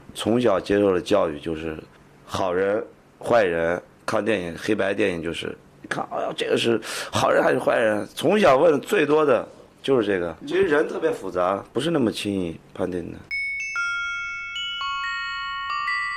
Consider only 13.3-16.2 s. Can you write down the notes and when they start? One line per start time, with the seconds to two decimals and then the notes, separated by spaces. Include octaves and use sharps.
13.31 C#7
13.60 E7
13.76 F6
14.56 F#7
14.81 C#6
15.04 A#6
15.70 D6
15.87 B6